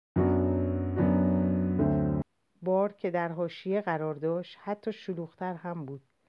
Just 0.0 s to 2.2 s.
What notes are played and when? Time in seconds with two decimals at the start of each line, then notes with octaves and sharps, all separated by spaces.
0.16 F#2 F#3 B3 D4 F#4
0.96 F#2 F#3 B3 D4 F#4
1.79 D2 D3 F#3 C4